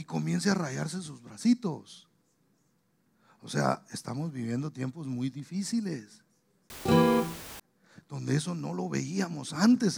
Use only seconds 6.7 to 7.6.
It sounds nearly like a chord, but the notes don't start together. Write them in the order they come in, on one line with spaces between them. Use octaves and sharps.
G4 A#3 E3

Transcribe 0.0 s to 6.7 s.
comience a rayarse sus bracitos. O sea, estamos viviendo tiempos muy difíciles,